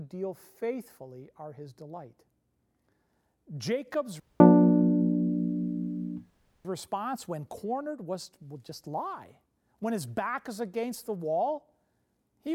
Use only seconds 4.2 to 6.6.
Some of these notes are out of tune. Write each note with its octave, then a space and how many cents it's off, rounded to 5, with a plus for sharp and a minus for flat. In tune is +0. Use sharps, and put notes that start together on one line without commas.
F3 +45 A#3 +35 D4 +0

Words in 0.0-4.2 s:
deal faithfully are his delight. Jacob's